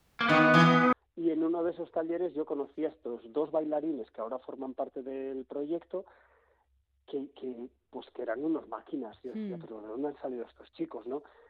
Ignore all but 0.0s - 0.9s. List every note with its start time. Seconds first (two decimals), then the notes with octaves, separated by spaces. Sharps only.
0.21 A#3
0.28 D#3 B3
0.54 E3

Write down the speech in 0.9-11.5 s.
y en uno de esos talleres yo conocí a estos dos bailarines que ahora forman parte del proyecto, que, que pues que eran unas máquinas. Yo decía, hmm. pero ¿de dónde han salido estos chicos, no?